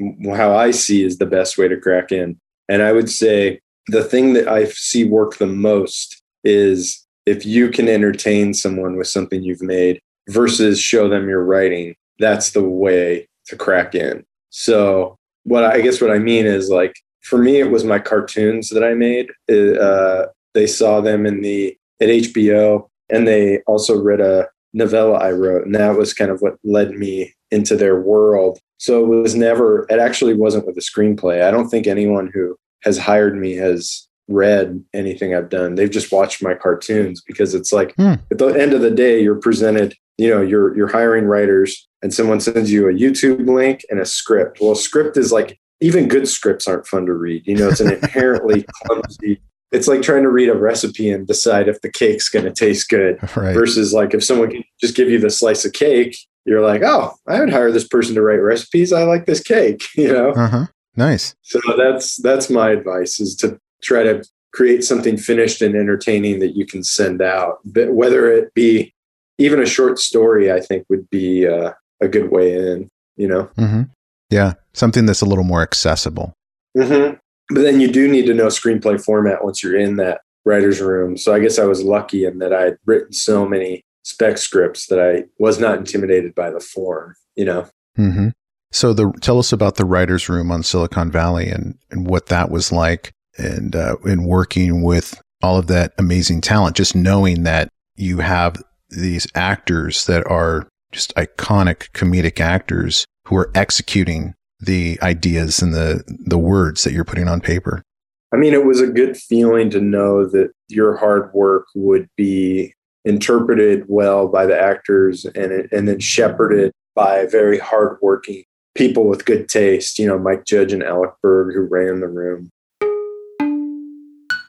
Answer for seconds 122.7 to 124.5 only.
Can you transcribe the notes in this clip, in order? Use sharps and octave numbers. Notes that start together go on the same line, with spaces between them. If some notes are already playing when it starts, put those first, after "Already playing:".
G#4
D4
F#6